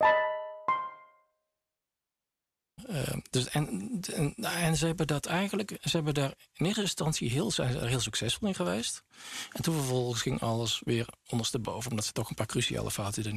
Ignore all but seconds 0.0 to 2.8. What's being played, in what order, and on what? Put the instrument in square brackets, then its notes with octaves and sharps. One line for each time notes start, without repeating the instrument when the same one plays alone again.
[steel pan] D#5 A5 B5
C6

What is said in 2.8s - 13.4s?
eh, dus en, en, en ze hebben dat eigenlijk, ze hebben daar in eerste instantie heel, zijn er heel succesvol in geweest. En toen vervolgens ging alles weer ondersteboven, omdat ze toch een paar cruciale fouten erin